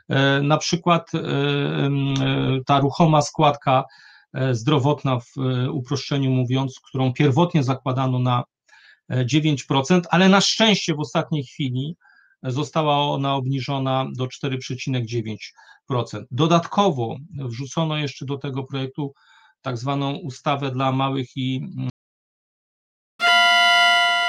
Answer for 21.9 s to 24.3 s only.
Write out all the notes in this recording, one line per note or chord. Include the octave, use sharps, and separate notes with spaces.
F5 B5